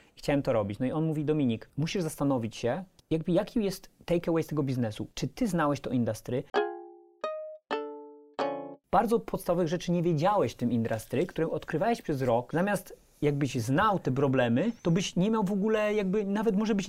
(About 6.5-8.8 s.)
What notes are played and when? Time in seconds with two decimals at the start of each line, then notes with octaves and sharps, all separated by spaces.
6.54 F4 G#4 G5
7.24 D#5
7.71 D4 A4
8.39 D3 F3 C#4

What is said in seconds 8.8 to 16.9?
Bardzo podstawowych rzeczy nie wiedziałeś w tym industry, które odkrywałeś przez rok. Zamiast jakbyś znał te problemy, to byś nie miał w ogóle jakby, nawet może byś